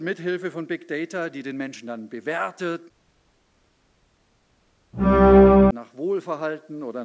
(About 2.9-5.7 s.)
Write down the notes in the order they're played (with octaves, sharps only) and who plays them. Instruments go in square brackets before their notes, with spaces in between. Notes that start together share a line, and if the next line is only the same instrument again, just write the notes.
[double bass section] C2 G3